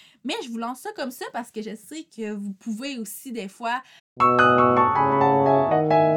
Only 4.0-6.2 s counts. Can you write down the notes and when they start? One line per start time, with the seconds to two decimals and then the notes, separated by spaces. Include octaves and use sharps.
4.19 B2 C#6 E6
4.39 D#6 F#6
4.58 C#6 E6
4.77 A5 C#6
4.95 C#3 G#5 B5
5.12 B5
5.21 F#5 A5
5.46 E5 G#5
5.71 D#3 D#5 F#5
5.90 E5 G#5